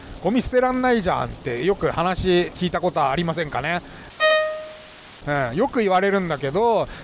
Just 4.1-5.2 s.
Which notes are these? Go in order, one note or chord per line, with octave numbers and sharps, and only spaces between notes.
D#5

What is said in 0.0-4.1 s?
ゴミ捨てらんないじゃんってよく話聞いたことはありませんかね、